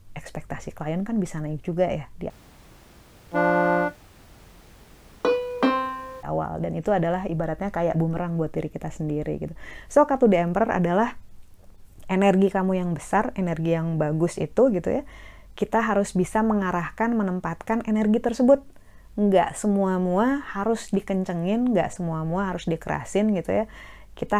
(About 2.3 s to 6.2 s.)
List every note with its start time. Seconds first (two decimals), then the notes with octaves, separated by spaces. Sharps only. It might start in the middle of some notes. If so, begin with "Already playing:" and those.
3.34 F3 D4
5.25 B4
5.63 C4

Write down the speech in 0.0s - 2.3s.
ekspektasi klien kan bisa naik juga ya di